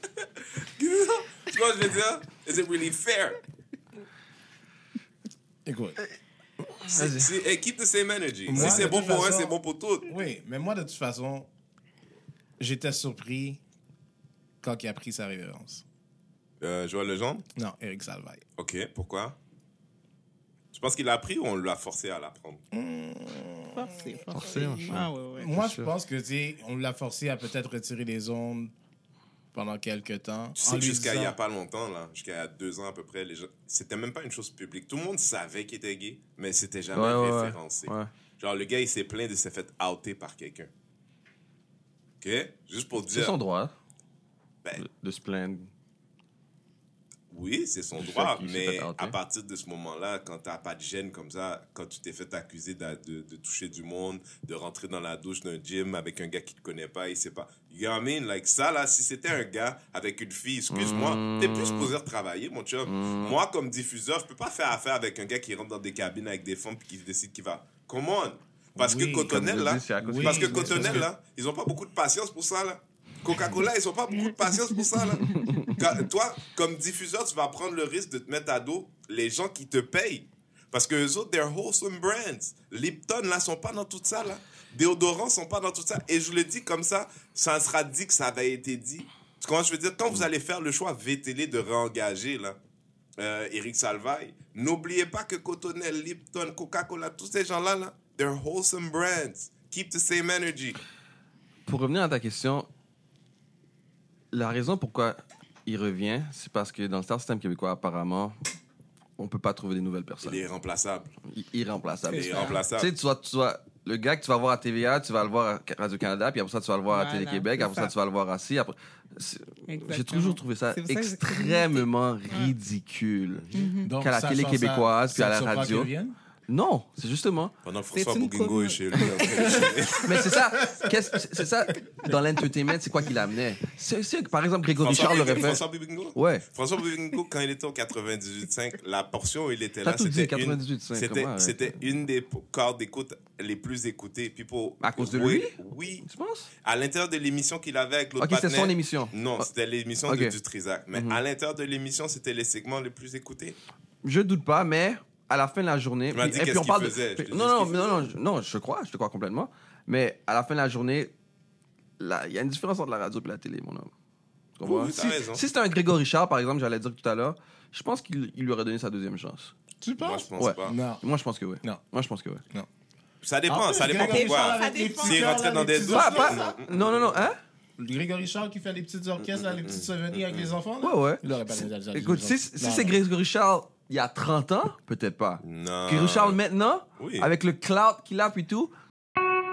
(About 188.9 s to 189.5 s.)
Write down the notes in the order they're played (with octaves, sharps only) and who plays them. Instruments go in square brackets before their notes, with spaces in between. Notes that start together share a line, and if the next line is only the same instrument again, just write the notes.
[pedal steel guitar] F#4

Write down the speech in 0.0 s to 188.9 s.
tu vois je veux dire? Is it really fair? Écoute, C'est, c'est- hey, keep the same energy. Moi, si c'est de bon pour un, c'est bon pour tout. oui, mais moi, de toute façon, j'étais surpris quand il a pris sa révérence. Euh, Joël Legendre? Non, Eric Salvaille. Ok, pourquoi? Tu penses qu'il l'a appris ou on l'a forcé à l'apprendre? Forcé, forcé. Forcé, cher. Ah, ouais, ouais. Moi, je pense que, tu sais, on l'a forcé à peut-être retirer les ondes pendant quelques temps. Tu sais jusqu'à il y a pas longtemps, là, jusqu'à deux ans à peu près, les gens, c'était même pas une chose publique. Tout le monde savait qu'il était gay, mais c'était jamais Ouais, ouais, ouais. référencé. Ouais. Genre, le gars, il s'est plaint de s'être fait outer par quelqu'un. OK? Juste pour C'est dire. son droit ben, de, de se plaindre. oui, c'est son droit, mais à partir de ce moment-là, quand t'as pas de gêne comme ça, quand tu t'es fait accuser de, de, de toucher du monde, de rentrer dans la douche d'un gym avec un gars qui te connaît pas, il sait pas. You know what I mean? Like ça, là, si c'était un gars avec une fille, excuse-moi, Mm. t'es plus supposé retravailler, mon chum. Moi, comme diffuseur, je peux pas faire affaire avec un gars qui rentre dans des cabines avec des femmes puis qui décide qu'il va. Come on! Parce Oui, que je là, dis, Oui, parce que que- là, ils ont pas beaucoup de patience pour ça, là. Coca-Cola, ils ont pas beaucoup de patience pour ça, là. Quand- toi, comme diffuseur, tu vas prendre le risque de te mettre à dos les gens qui te payent. Parce que eux autres, they're wholesome brands. Lipton, là, sont pas dans tout ça, là. Déodorants sont pas dans tout ça. Et je le dis comme ça, ça sera dit que ça avait été dit. Tu comprends je veux dire? Quand vous allez faire le choix VTL de réengager, là, euh, Eric Salvaille, n'oubliez pas que Cotonnelle, Lipton, Coca-Cola, tous ces gens-là, là, they're wholesome brands. Keep the same energy. Pour revenir à ta question, la raison pourquoi il revient, c'est parce que dans le star system québécois, apparemment, on peut pas trouver des nouvelles personnes. Il est irremplaçable. I- irremplaçable. Il est irremplaçable. Tu sais, tu vois, tu vois, le gars que tu vas voir à TVA, tu vas le voir à Radio-Canada, puis après ça, tu vas le voir à Voilà, Télé-Québec, après ça. ça. tu vas le voir à ci. Après... J'ai toujours trouvé ça extrêmement ridicule. Donc, Qu'à la télé ça, québécoise, puis à la radio. Non, c'est justement. Pendant que François Bouguingo est chez lui. Mais c'est ça, qu'est-ce- c'est ça, dans l'entertainment, c'est quoi qu'il amenait? C'est, par exemple, Grégory François Charles l'aurait fait. François Bouguingo? Ouais. François Bouguingo, quand il était au 98.5, la portion où il était là, c'était une, 98.5, c'était, une des cordes d'écoute les plus écoutées. People, À cause de oui, lui? Oui. Tu penses? À l'intérieur de l'émission qu'il avait avec l'autre Ok, c'était son émission. Non, Ah. c'était l'émission. Mhm. de Dutrisac. Mais à l'intérieur de l'émission, c'était les segments les plus écoutés? Je doute pas, mais à la fin de la journée. Tu m'as puis- dit et puis qu'est-ce on parle qu'il de- non, non, non, non, je- non, je te crois, je te crois complètement. Mais à la fin de la journée, il y a une différence entre la radio et la télé, mon homme. Tu comprends? Oui, si, c'était un Grégory Charles, par exemple, j'allais dire tout à l'heure, je pense qu'il il lui aurait donné sa deuxième chance. Tu penses? Moi, je pense Ouais. pas. Non. Moi, je pense que oui. Non. Moi, je pense que oui. Non. Ça dépend, En ça dépend Grégory pourquoi. Les S'il rentrait dans les des Pas, non, non, non, hein? Grégory Charles qui fait les petits orchestres, là, les petites souvenirs avec les enfants. là? Ouais, ouais. Il aurait pas donné ça. Écoute, si, si c'est. Grégory Charles il y a 30 ans, peut-être pas. Non. Grégory Charles maintenant, Oui. avec le cloud qu'il a puis tout,